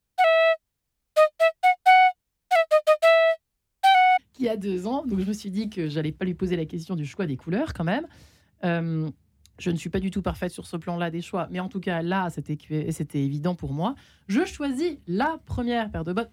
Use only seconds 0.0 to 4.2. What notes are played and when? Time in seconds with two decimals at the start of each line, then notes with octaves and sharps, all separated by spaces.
0.18 F#5
0.24 E5
1.16 D#5
1.40 E5
1.63 F#5
1.86 F#5
2.51 F#5
2.55 E5
2.71 D#5
2.87 D#5
3.02 E5
3.83 G5
3.95 F#5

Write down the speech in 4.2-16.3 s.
qui a deux ans, donc je me suis dit que j'allais pas lui poser la question du choix des couleurs quand même. Euh, je ne suis pas du tout parfaite sur ce plan-là des choix, mais en tout cas là, c'était c'était évident pour moi. Je choisis la première paire de bottes.